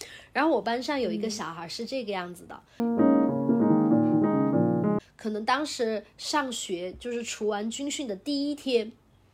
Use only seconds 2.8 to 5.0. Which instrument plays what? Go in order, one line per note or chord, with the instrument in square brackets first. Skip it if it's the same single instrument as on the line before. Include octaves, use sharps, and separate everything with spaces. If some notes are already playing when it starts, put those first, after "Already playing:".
Already playing: [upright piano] A#3
[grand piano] G#3 D#4 [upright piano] C#4
[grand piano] C#3 [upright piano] C#4
[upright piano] A#3
[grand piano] G#3 D#4
[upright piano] D#3
[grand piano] A#2 [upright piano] D#3
[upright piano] D#3
[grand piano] G#3 D#4
[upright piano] C#3
[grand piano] A#2 [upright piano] F3
[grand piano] G#3